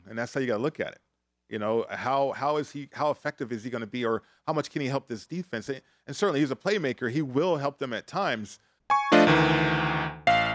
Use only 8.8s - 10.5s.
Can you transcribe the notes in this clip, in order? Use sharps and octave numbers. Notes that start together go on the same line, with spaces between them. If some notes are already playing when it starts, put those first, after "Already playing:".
G#5 C#6
F3 A3 D4 F4 D#5
D2 D#3 E3
A1 F5 C7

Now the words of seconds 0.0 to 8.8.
and that's how you got to look at it. You know, how how is he? How effective is he going to be, or how much can he help this defense? And certainly, he's a playmaker. He will help them at times,